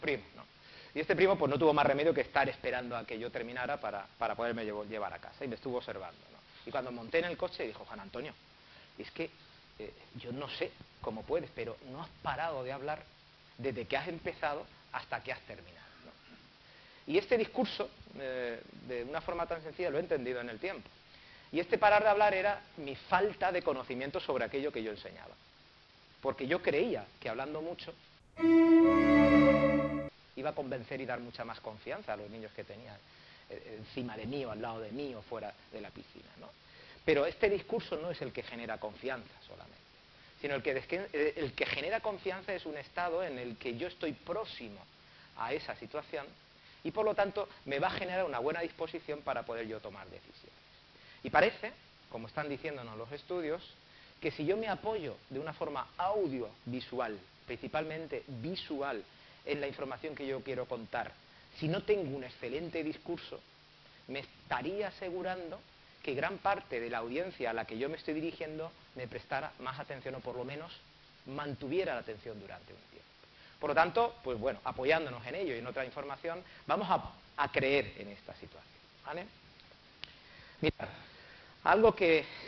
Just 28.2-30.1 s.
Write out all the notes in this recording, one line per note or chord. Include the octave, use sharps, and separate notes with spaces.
E4
D2 D4 C#5 E5